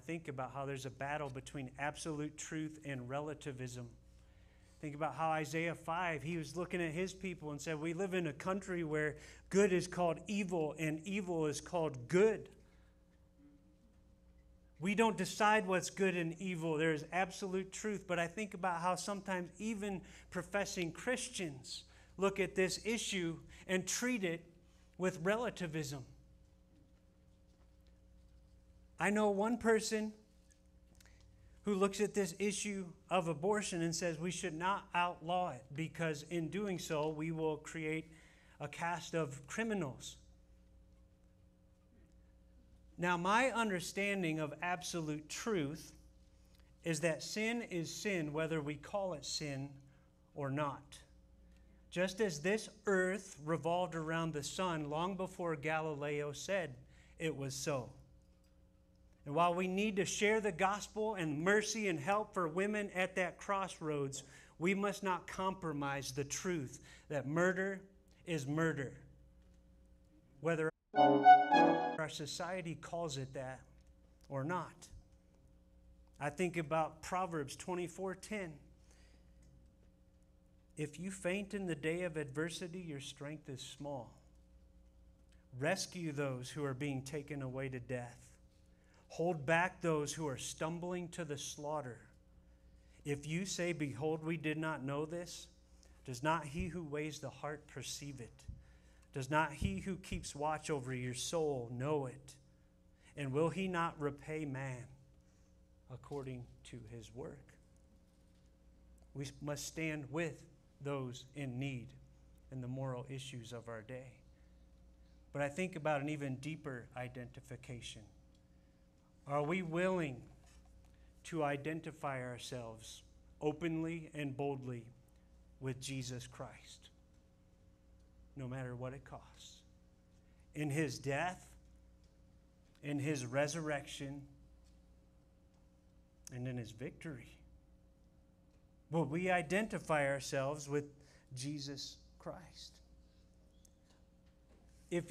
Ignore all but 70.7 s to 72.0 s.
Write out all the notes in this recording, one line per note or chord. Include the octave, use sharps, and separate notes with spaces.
C#3 G#3 D4 F#5
F#5
F#2 E3 B3 D4 G#5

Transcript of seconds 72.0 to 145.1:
our society calls it that or not. I think about Proverbs 24:10. If you faint in the day of adversity, your strength is small. Rescue those who are being taken away to death. Hold back those who are stumbling to the slaughter. If you say, Behold, we did not know this, does not he who weighs the heart perceive it? Does not he who keeps watch over your soul know it? And will he not repay man according to his work? We must stand with those in need and the moral issues of our day. But I think about an even deeper identification are we willing to identify ourselves openly and boldly with Jesus Christ, no matter what it costs? In his death, in his resurrection, and in his victory. Will we identify ourselves with Jesus Christ? if